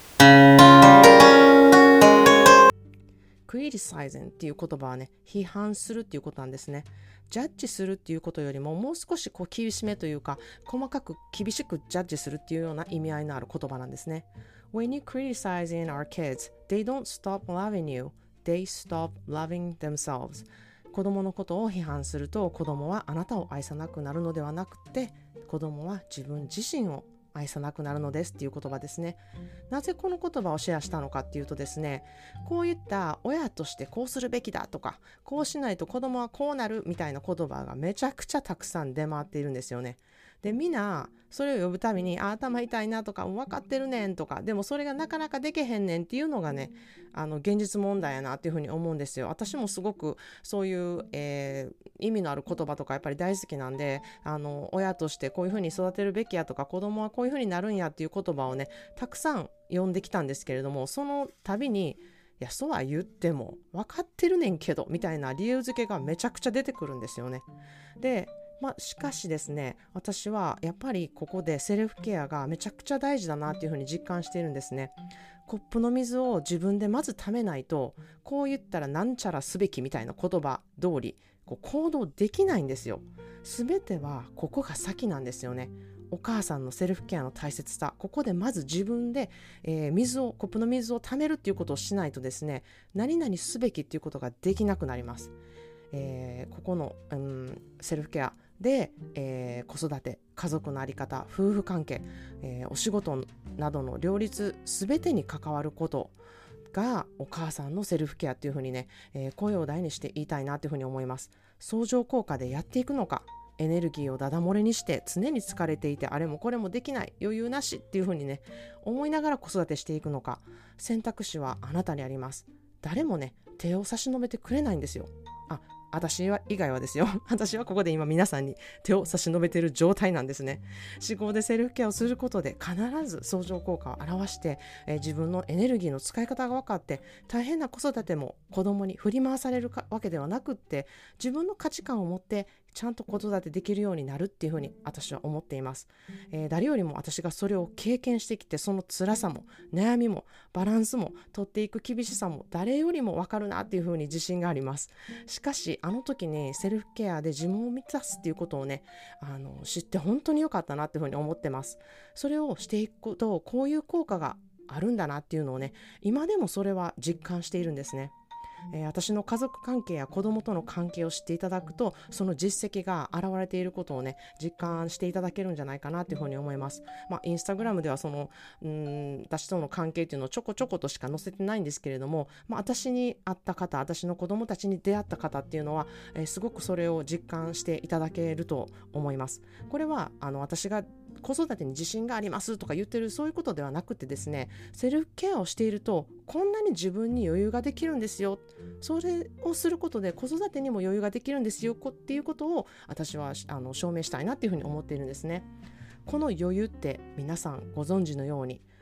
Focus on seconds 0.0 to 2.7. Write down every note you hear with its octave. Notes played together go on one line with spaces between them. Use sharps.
C#3
F4
G3
A#4
C#4
F#4
G#3
C#5
C5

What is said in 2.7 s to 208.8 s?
Criticizing っていう言葉はね、批判するっていうことなんですね。ジャッジするっていうことよりも、もう少しこう厳しめというか、細かく厳しくジャッジするっていうような意味合いのある言葉なんですね。When you criticizing our kids, they don't stop loving you. They stop loving themselves. 子供のことを批判すると子供はあなたを愛さなくなるのではなくて子供は自分自身を愛さなくなるのですっていう言葉ですね。なぜこの言葉をシェアしたのかっていうとですね、こういった親としてこうするべきだとか、こうしないと子供はこうなるみたいな言葉がめちゃくちゃたくさん出回っているんですよね。で、みな、それを呼ぶたびに、あ、頭痛いなとか、分かってるねんとか、でもそれがなかなかできへんねんっていうのがね、あの、現実問題やなっていうふうに思うんですよ。私もすごくそういう、えー、意味のある言葉とかやっぱり大好きなんで、あの、親としてこういうふうに育てるべきやとか、子供はこういうふうになるんやっていう言葉をね、たくさん読んできたんですけれども、その度に、いや、そうは言っても、分かってるねんけど、みたいな理由付けがめちゃくちゃ出てくるんですよね。で、まあ、しかしですね、私はやっぱりここでセルフケアがめちゃくちゃ大事だなっていうふうに実感しているんですね。コップの水を自分でまず溜めないと、こう言ったらなんちゃらすべきみたいな言葉通り、こう行動できないんですよ。すべてはここが先なんですよね。お母さんのセルフケアの大切さ、ここでまず自分で、えー、水を、コップの水を溜めるっていうことをしないとですね、何々すべきっていうことができなくなります。えー、ここの、うん、セルフケアで、えー、子育て家族の在り方夫婦関係、えー、お仕事などの両立全てに関わることがお母さんのセルフケアっていうふうにね、えー、声を大にして言いたいなっていうふうに思います。相乗効果でやっていくのかエネルギーをダダ漏れにして常に疲れていてあれもこれもできない余裕なしっていうふうにね思いながら子育てしていくのか選択肢はあなたにあります。誰もね手を差し伸べてくれないんですよ。私は以外はですよ。私はここで今皆さんに手を差し伸べている状態なんですね。思考でセルフケアをすることで必ず相乗効果を表して、えー、自分のエネルギーの使い方が分かって大変な子育ても子供に振り回されるわけではなくって自分の価値観を持ってちゃんと子育てできるようになるっていうふうに私は思っています。えー、誰よりも私がそれを経験してきて、その辛さも悩みもバランスも取っていく厳しさも誰よりもわかるなっていうふうに自信があります。しかし、あの時にセルフケアで自分を満たすっていうことをね、あの、知って本当に良かったなっていうふうに思ってます。それをしていくとこういう効果があるんだなっていうのをね、今でもそれは実感しているんですね。えー、私の家族関係や子供との関係を知っていただくと、その実績が現れていることをね、実感していただけるんじゃないかなっていうふうに思います。まあ、インスタグラムではその、うん、私との関係っていうのをちょこちょことしか載せてないんですけれども、まあ、私に会った方、私の子供たちに出会った方っていうのは、えー、すごくそれを実感していただけると思います。これは、あの、私が子育てに自信がありますとか言ってるそういうことではなくてですね、セルフケアをしていると、こんなに自分に余裕ができるんですよ。それをすることで子育てにも余裕ができるんですよっていうことを私はあの証明したいなっていうふうに思っているんですね。この余裕って皆さんご存知のように